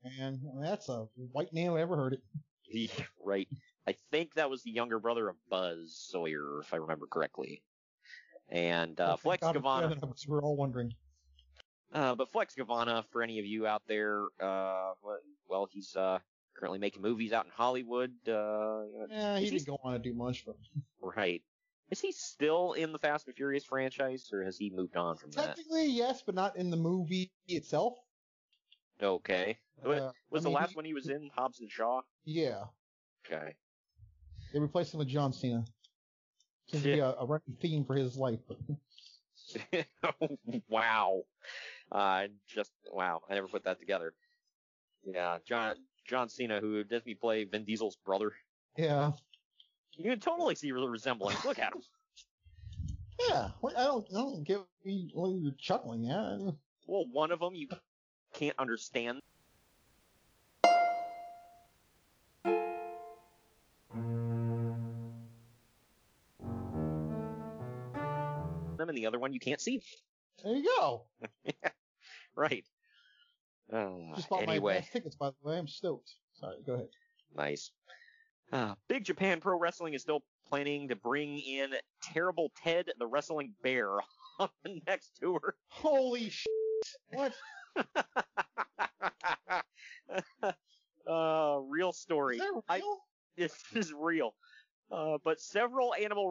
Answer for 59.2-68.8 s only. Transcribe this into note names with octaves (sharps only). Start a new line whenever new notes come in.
F5
F4 A4 A#4 G#5
A#2
F#1 A#2
D#2
A3
B2
D3 D4
E2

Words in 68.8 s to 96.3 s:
them, and the other one you can't see. There you go. Right. Uh, Just bought my anyway, advance tickets, by the way. I'm stoked. Sorry, go ahead. nice. Uh, Big Japan Pro Wrestling is still planning to bring in Terrible Ted the Wrestling Bear on the next tour. Holy shit! What? uh, real story. Is that I- real? this is real. Uh, but several animal